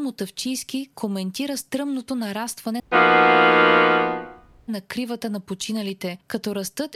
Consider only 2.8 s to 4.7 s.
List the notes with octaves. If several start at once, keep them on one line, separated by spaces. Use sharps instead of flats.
F3 A#3 B3 D#4 F#4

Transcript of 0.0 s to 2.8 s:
Мотавчийски коментира стръмното нарастване